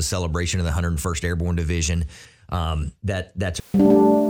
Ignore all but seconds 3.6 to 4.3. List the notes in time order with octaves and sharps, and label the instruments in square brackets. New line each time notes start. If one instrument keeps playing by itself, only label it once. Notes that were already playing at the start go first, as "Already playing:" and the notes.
[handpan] G3
D4
A3
D4